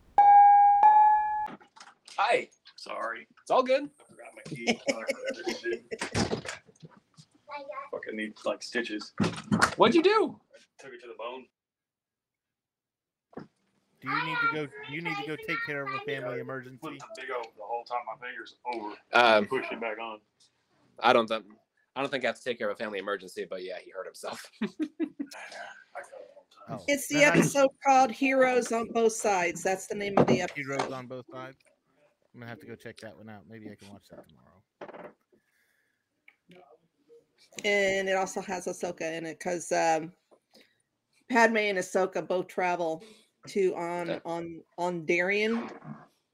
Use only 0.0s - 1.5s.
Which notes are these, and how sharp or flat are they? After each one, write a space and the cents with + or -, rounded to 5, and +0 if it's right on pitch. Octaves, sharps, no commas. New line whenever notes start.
G#5 -35
G#5 +40